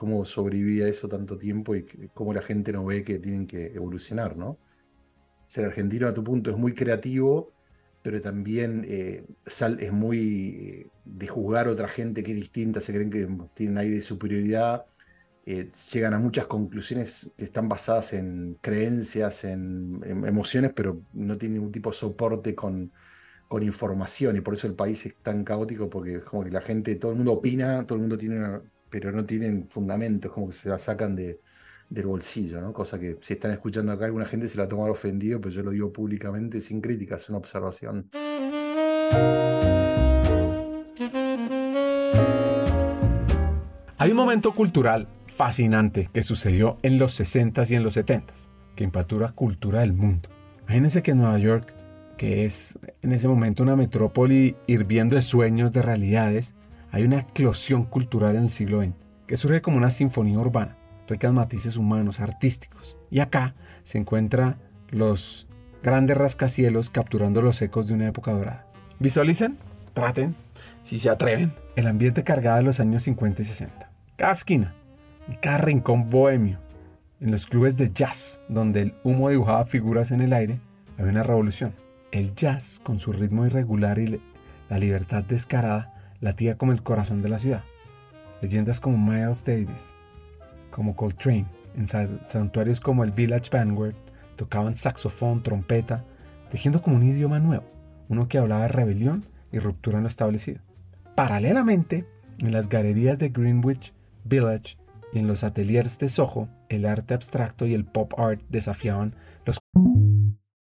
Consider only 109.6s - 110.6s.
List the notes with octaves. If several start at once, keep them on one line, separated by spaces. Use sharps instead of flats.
F#3
B3
G#2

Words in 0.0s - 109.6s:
cómo sobrevivía eso tanto tiempo y cómo la gente no ve que tienen que evolucionar, ¿no? Ser argentino a tu punto es muy creativo, pero también eh, es muy eh, de juzgar a otra gente que es distinta, se creen que tienen aire de superioridad, eh, llegan a muchas conclusiones que están basadas en creencias, en emociones, pero no tienen ningún tipo de soporte con, con información y por eso el país es tan caótico porque es como que la gente, todo el mundo opina, todo el mundo tiene una, pero no tienen fundamentos, como que se la sacan de, del bolsillo, ¿no? Cosa que si están escuchando acá alguna gente se la toma ofendido, pero yo lo digo públicamente sin crítica, es una observación. Hay un momento cultural fascinante que sucedió en los 60s y en los 70s, que impactó la cultura del mundo. Imagínense que en Nueva York que es en ese momento una metrópoli hirviendo de sueños, de realidades, hay una eclosión cultural en el siglo XX, que surge como una sinfonía urbana, ricas matices humanos, artísticos. Y acá se encuentran los grandes rascacielos capturando los ecos de una época dorada. Visualicen, traten, si se atreven, el ambiente cargado de los años 50 y 60. Cada esquina, cada rincón bohemio, en los clubes de jazz, donde el humo dibujaba figuras en el aire, había una revolución el jazz, con su ritmo irregular y la libertad descarada, latía como el corazón de la ciudad. Leyendas como Miles Davis, como Coltrane, en santuarios como el Village Vanguard, tocaban saxofón, trompeta, tejiendo como un idioma nuevo, uno que hablaba de rebelión y ruptura en lo establecido. Paralelamente, en las galerías de Greenwich Village y en los ateliers de Soho, el arte abstracto y el pop art desafiaban los